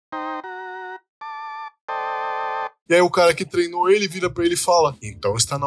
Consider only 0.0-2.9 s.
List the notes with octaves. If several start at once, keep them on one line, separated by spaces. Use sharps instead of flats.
D#4 C5 G5 A#5
F#4 A#5
A5 D6
A4 C5 D5 D#5 G5 A5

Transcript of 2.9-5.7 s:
E aí o cara que treinou ele vira pra ele e fala: "Então está na